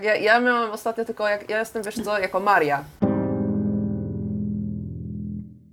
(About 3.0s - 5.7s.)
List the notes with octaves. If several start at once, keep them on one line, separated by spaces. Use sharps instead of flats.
E1 G#2 G3 C4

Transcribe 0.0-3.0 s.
Ja, ja miałam ostatnio tylko, jak, ja jestem, wiesz co, jako Maria